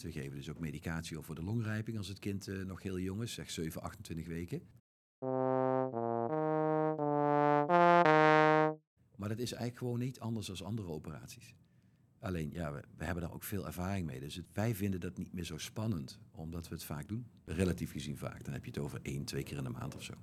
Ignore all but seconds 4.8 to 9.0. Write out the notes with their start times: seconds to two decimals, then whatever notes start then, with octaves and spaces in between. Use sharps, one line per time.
5.23 C3
5.93 A#2
6.29 D#3
6.99 D3
7.69 F3
8.05 D#3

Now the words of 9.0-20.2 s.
Maar dat is eigenlijk gewoon niet anders dan andere operaties. Alleen, ja, we, we hebben daar ook veel ervaring mee. Dus het- wij vinden dat niet meer zo spannend, omdat we het vaak doen. Relatief gezien vaak. Dan heb je het over één, twee keer in de maand of zo.